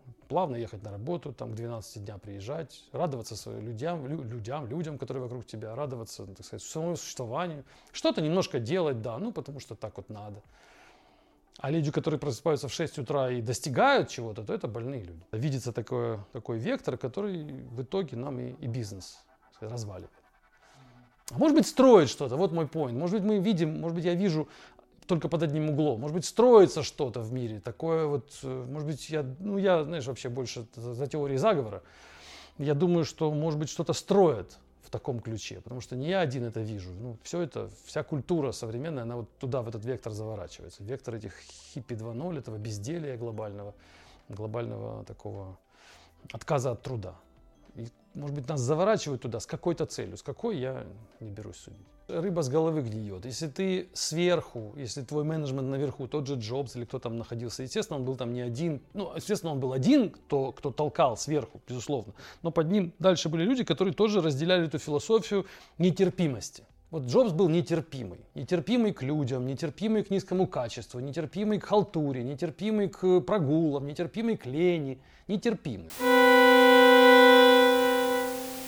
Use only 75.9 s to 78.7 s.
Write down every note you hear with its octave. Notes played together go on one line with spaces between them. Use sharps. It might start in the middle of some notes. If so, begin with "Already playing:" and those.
C4 B4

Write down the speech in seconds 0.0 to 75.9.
плавно ехать на работу, там к 12 дня приезжать, радоваться своим людям, людям, людям, которые вокруг тебя, радоваться, так сказать, самому существованию. Что-то немножко делать, да, ну потому что так вот надо. А люди, которые просыпаются в 6 утра и достигают чего-то, то это больные люди. Видится такой, такой вектор, который в итоге нам и, и бизнес разваливает. Может быть, строит что-то, вот мой point. Может быть, мы видим, может быть, я вижу только под одним углом. Может быть, строится что-то в мире, такое вот, э, может быть, я, ну, я, знаешь, вообще больше за, теории заговора. Я думаю, что, может быть, что-то строят в таком ключе, потому что не я один это вижу. Ну, все это, вся культура современная, она вот туда, в этот вектор заворачивается. Вектор этих хиппи 2.0, этого безделия глобального, глобального такого отказа от труда. Может быть, нас заворачивают туда с какой-то целью. С какой, я не берусь судить рыба с головы гниет. Если ты сверху, если твой менеджмент наверху, тот же Джобс или кто там находился, естественно, он был там не один. Ну, естественно, он был один, кто, кто толкал сверху, безусловно. Но под ним дальше были люди, которые тоже разделяли эту философию нетерпимости. Вот Джобс был нетерпимый. Нетерпимый к людям, нетерпимый к низкому качеству, нетерпимый к халтуре, нетерпимый к прогулам, нетерпимый к лени, нетерпимый.